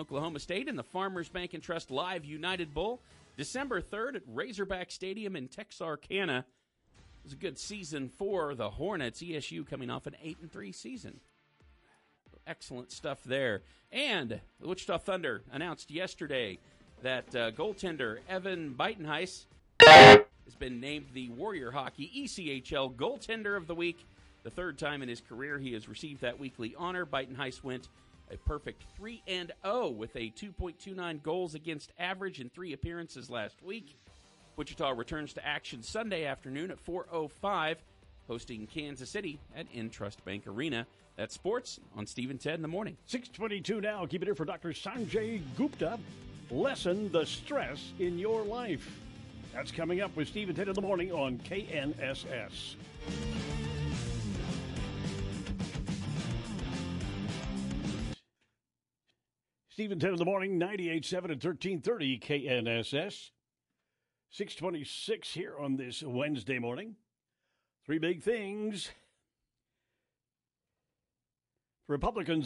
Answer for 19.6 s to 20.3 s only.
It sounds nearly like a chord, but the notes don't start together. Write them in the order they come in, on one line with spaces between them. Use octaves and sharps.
A#4 D#5 G5 C5 G#4